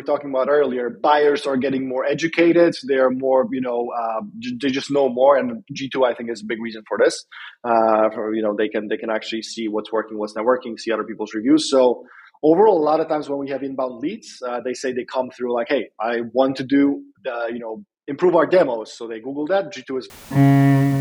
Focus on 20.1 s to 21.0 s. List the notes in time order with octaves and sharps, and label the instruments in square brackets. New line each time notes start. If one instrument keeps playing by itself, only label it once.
[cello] C#3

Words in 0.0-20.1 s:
talking about earlier. Buyers are getting more educated. They are more you know uh, they just know more, and G two I think is a big reason for this. Uh, for you know they can they can actually see what's working, what's not working, see other people's reviews. So overall, a lot of times when we have inbound leads, uh, they say they come through like, hey, I want to do the you know improve our demos. So they Google that. G2 is